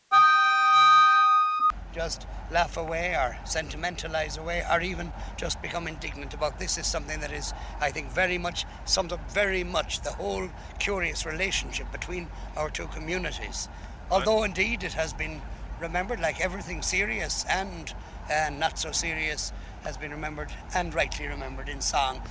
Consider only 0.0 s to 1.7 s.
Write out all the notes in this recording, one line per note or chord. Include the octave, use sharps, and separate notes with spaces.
G5 D#6